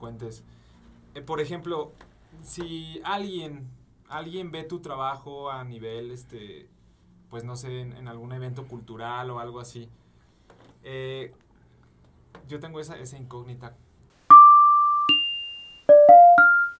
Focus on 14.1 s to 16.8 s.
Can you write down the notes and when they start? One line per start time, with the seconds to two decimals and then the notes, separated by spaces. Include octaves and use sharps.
14.30 D6
15.09 F7
15.89 D5
16.09 F5
16.38 F6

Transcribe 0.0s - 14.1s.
cuentes. por ejemplo, si alguien alguien ve tu trabajo a nivel, este, pues no sé, en, algún evento cultural o algo así, eh, yo tengo esa, esa incógnita.